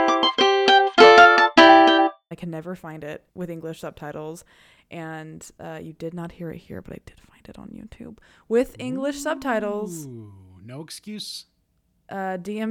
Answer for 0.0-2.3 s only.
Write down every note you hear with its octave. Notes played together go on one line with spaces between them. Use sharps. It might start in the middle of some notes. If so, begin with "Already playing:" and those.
Already playing: E4 G4 C5
D6
C6
G4 C5
G5
F4 A4 D5 F5
F5
A5
E4 G4 D5 G5
G5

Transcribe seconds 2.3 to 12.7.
I can never find it with English subtitles. And uh, you did not hear it here, but I did find it on YouTube with English subtitles no excuse. uh, DM